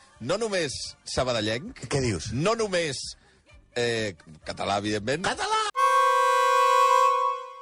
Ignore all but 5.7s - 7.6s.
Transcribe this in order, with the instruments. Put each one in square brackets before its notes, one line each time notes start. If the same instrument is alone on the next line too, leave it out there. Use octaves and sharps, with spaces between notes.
[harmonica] B4 C5 C#6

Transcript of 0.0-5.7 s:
no només sabadellenc, Què dius? no només eh, català, evidentment. Català!